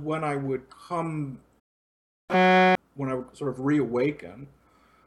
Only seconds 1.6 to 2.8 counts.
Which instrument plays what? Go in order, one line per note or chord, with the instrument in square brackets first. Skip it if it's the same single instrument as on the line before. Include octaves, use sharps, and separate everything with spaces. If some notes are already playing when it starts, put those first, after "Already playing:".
[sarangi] F#3